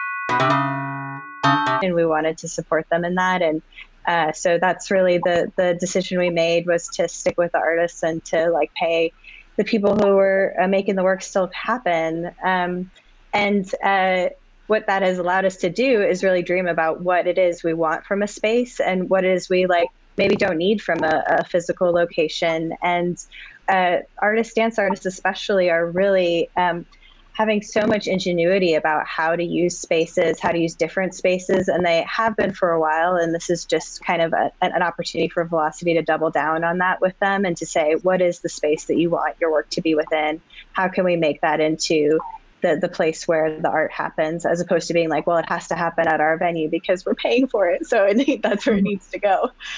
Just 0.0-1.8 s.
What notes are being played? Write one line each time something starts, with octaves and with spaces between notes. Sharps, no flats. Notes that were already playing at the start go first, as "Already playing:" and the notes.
Already playing: C#6 F#6 B6 D#7
B2
C3
C#3
C#3 A5 C#6 E6 G6
C3